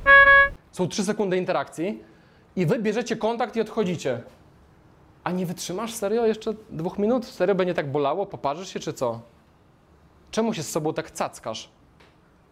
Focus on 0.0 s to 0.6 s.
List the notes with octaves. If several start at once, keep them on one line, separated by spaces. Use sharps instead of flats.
C#5
C#5